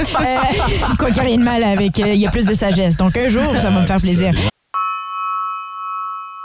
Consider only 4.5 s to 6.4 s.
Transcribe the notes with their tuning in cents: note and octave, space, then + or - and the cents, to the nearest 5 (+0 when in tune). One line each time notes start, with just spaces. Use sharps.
C#6 +0 E6 -20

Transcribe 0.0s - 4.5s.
Euh, quoi qu'il n'y a rien de mal avec. euh, Il y a plus de sagesse. Donc, un jour, ça va me faire plaisir.